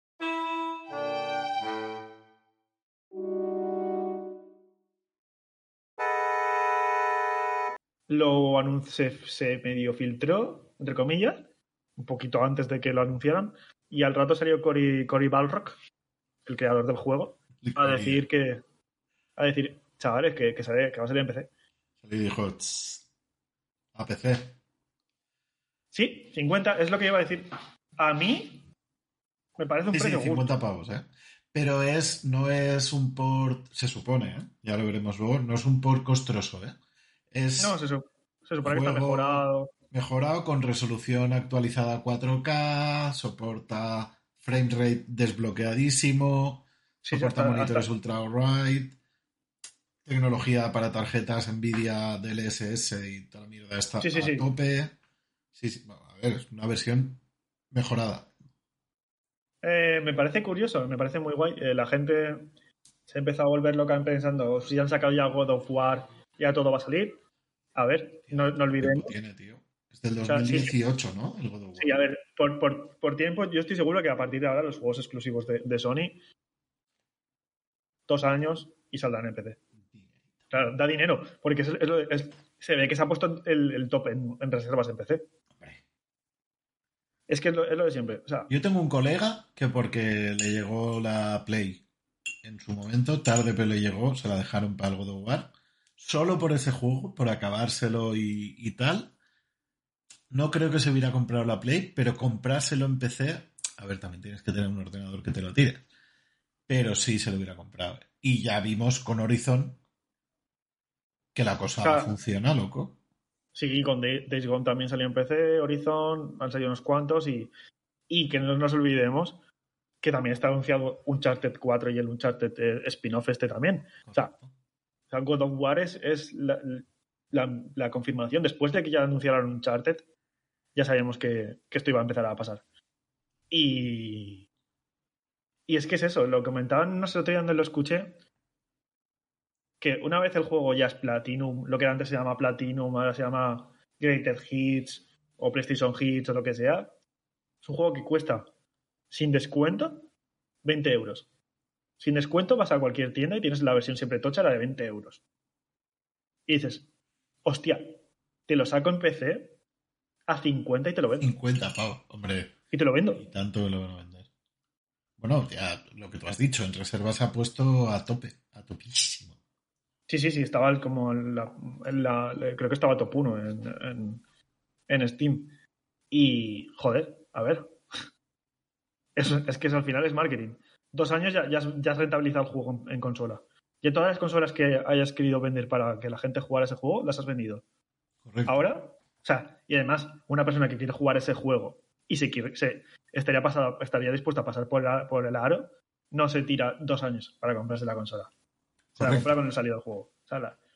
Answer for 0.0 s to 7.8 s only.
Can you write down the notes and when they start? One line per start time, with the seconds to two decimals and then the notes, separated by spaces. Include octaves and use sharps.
0.21 E4
0.91 A#2 D3 D4 G5
1.62 A2
3.14 G3 D#4 E4 F#4
5.99 G#4 A4 B4 D#5 F#5 A5